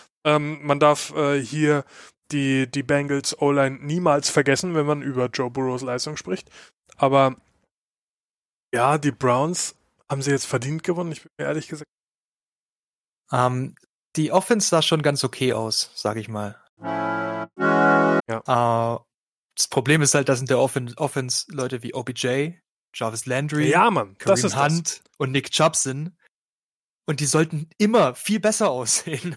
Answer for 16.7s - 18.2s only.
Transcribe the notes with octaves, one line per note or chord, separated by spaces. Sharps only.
A2 F3 A3 C#4 E4
E3 G#3 C#4 F#4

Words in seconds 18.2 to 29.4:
Ja. Äh, das Problem ist halt, dass in der Offen Offense Leute wie OBJ, Jarvis Landry, ja, Mann, Kareem Hunt das. und Nick Chubb sind. Und die sollten immer viel besser aussehen.